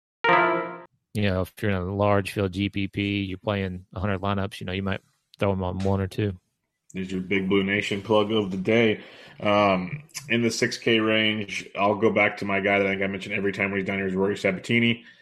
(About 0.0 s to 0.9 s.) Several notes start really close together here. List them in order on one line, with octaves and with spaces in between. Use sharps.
A#4 F3 E4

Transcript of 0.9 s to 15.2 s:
you know, if you're in a large field GPP, you're playing 100 lineups. You know, you might throw him on one or two. There's your Big Blue Nation plug of the day. Um, in the 6K range, I'll go back to my guy that I think I mentioned every time when he's down here is Rory Sabatini.